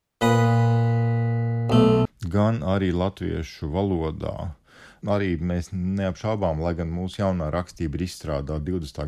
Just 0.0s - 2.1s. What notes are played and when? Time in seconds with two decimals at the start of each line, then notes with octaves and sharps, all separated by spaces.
0.21 A#2 B4 B5 D#6
1.70 B1 A3